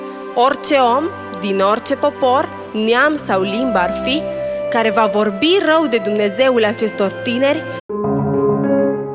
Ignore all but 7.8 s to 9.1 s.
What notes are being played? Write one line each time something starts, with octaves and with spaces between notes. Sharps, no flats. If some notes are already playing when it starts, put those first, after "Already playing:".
G#3
C#3
C#3
G#3
C#3
C#4
G#4
G#4